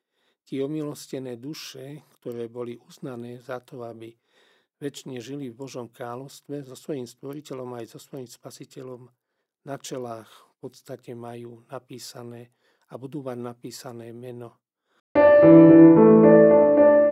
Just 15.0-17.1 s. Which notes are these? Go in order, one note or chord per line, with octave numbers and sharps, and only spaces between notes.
D4
E3
E3
A3
D4
D4
D4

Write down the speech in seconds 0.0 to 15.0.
tí omilostené duše, ktoré boli uznané za to, aby väčšine žili v Božom kráľovstve so svojím stvoriteľom aj so svojím spasiteľom na čelách v podstate majú napísané a budú mať napísané meno